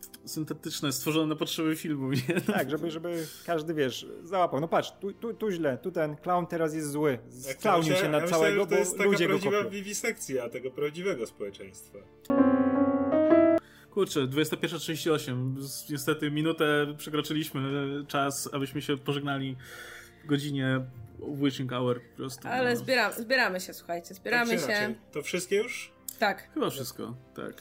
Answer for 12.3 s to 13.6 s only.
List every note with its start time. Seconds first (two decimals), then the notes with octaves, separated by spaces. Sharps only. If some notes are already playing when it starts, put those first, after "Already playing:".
Already playing: B3 C#4
12.38 C4
12.75 C#4
13.12 D#4
13.30 E4